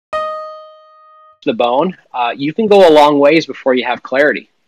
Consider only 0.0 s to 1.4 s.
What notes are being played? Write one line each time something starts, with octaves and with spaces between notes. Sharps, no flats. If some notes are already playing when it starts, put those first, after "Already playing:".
D#5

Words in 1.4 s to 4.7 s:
to the bone, uh, you can go a long ways before you have clarity,